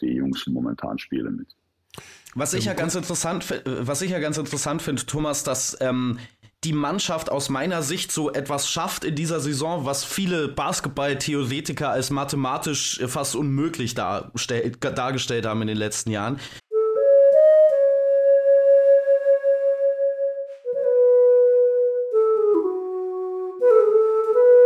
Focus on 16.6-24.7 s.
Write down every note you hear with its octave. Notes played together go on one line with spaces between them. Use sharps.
A4
C#5
D#5
C#5
B4
C#5
B4
A4
G#4
E4
F#4
B4
A4
G#4
A4
A4
B4